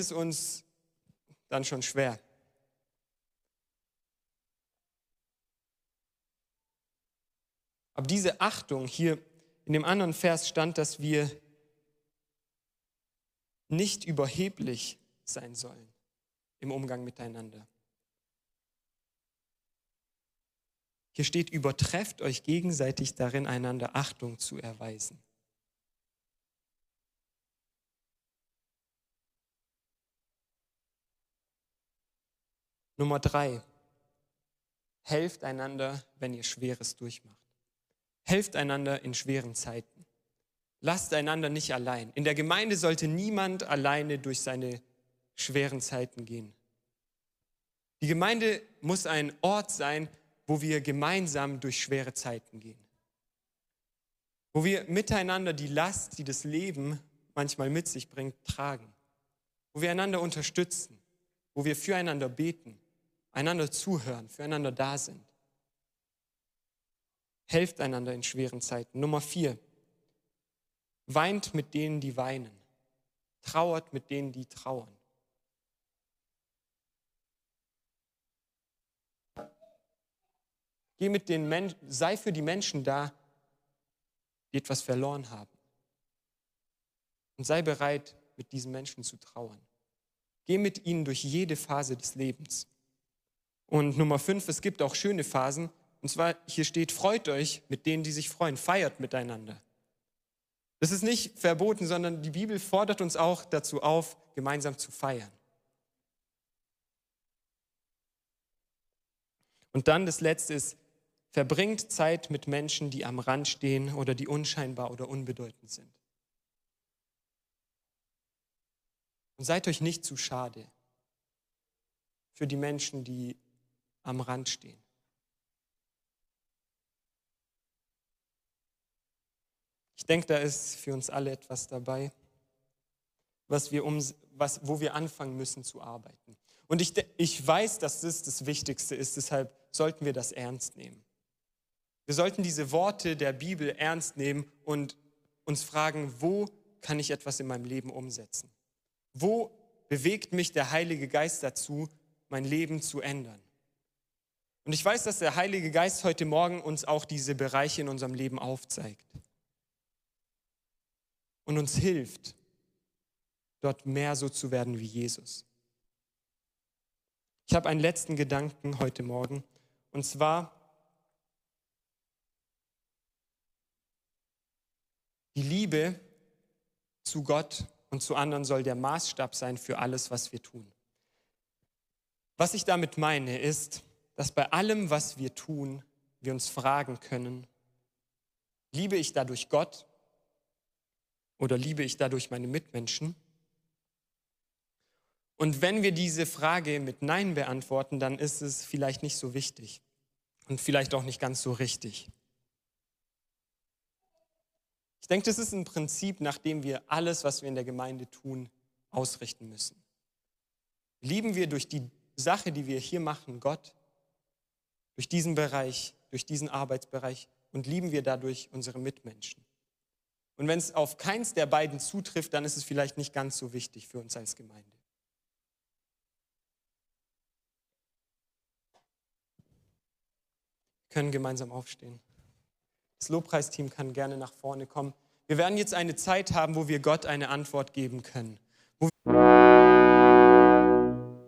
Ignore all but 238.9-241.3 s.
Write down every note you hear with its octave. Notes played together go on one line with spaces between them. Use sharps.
B1 B2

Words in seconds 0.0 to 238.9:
es uns dann schon schwer. Aber diese Achtung hier in dem anderen Vers stand, dass wir nicht überheblich sein sollen im Umgang miteinander. Hier steht, übertrefft euch gegenseitig darin, einander Achtung zu erweisen. Nummer drei, helft einander, wenn ihr Schweres durchmacht. Helft einander in schweren Zeiten. Lasst einander nicht allein. In der Gemeinde sollte niemand alleine durch seine schweren Zeiten gehen. Die Gemeinde muss ein Ort sein, wo wir gemeinsam durch schwere Zeiten gehen. Wo wir miteinander die Last, die das Leben manchmal mit sich bringt, tragen. Wo wir einander unterstützen. Wo wir füreinander beten, einander zuhören, füreinander da sind. Helft einander in schweren Zeiten. Nummer vier, Weint mit denen, die weinen. Trauert mit denen, die trauern. Geh mit den Menschen, sei für die Menschen da, die etwas verloren haben. Und sei bereit, mit diesen Menschen zu trauern. Geh mit ihnen durch jede Phase des Lebens. Und Nummer fünf, es gibt auch schöne Phasen. Und zwar, hier steht, freut euch mit denen, die sich freuen, feiert miteinander. Das ist nicht verboten, sondern die Bibel fordert uns auch dazu auf, gemeinsam zu feiern. Und dann das Letzte ist, verbringt Zeit mit Menschen, die am Rand stehen oder die unscheinbar oder unbedeutend sind. Und seid euch nicht zu schade für die Menschen, die am Rand stehen. Ich denke, da ist für uns alle etwas dabei, was wir um, was, wo wir anfangen müssen zu arbeiten. Und ich, ich weiß, dass das das Wichtigste ist, deshalb sollten wir das ernst nehmen. Wir sollten diese Worte der Bibel ernst nehmen und uns fragen, wo kann ich etwas in meinem Leben umsetzen? Wo bewegt mich der Heilige Geist dazu, mein Leben zu ändern? Und ich weiß, dass der Heilige Geist heute Morgen uns auch diese Bereiche in unserem Leben aufzeigt und uns hilft, dort mehr so zu werden wie Jesus. Ich habe einen letzten Gedanken heute Morgen und zwar die Liebe zu Gott und zu anderen soll der Maßstab sein für alles, was wir tun. Was ich damit meine, ist, dass bei allem, was wir tun, wir uns fragen können, liebe ich dadurch Gott oder liebe ich dadurch meine Mitmenschen? Und wenn wir diese Frage mit Nein beantworten, dann ist es vielleicht nicht so wichtig und vielleicht auch nicht ganz so richtig. Ich denke, das ist ein Prinzip, nach dem wir alles, was wir in der Gemeinde tun, ausrichten müssen. Lieben wir durch die Sache, die wir hier machen, Gott, durch diesen Bereich, durch diesen Arbeitsbereich und lieben wir dadurch unsere Mitmenschen. Und wenn es auf keins der beiden zutrifft, dann ist es vielleicht nicht ganz so wichtig für uns als Gemeinde. Wir können gemeinsam aufstehen. Das Lobpreisteam kann gerne nach vorne kommen. Wir werden jetzt eine Zeit haben, wo wir Gott eine Antwort geben können, wo